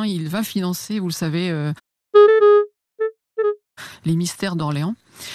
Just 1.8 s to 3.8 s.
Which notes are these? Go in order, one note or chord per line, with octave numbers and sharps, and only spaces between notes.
G#4
A4
G#4
A4
A4
G#4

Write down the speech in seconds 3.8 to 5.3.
les mystères d'Orléans.